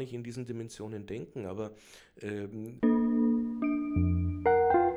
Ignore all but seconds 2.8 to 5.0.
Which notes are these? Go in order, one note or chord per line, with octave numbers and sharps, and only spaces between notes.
A#3 D4 A4
D4 D7
F2
A#4 F#5 C7
F4 B4 G5